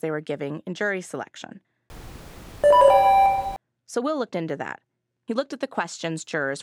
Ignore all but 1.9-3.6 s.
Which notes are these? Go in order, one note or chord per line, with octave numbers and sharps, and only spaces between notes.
D5
B5
C#5
G5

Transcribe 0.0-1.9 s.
they were giving in jury selection.